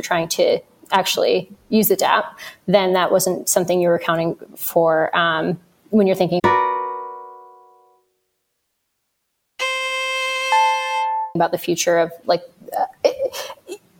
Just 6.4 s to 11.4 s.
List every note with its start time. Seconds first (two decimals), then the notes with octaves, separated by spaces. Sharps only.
6.44 F#4 A#4 B4 D5
9.59 C5
10.52 A5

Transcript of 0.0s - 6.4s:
trying to actually use the dApp. Then that wasn't something you were accounting for um, when you're thinking